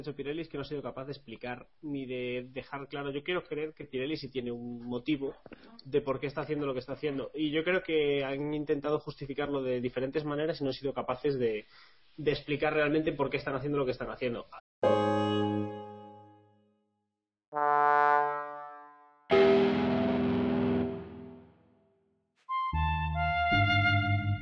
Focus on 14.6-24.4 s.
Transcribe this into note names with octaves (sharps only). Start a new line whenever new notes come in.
G#2 G#4 C5 C#5
D3
E2 G#2 G4 E5
C6
D#2 A5
F5
G1 G#2 D4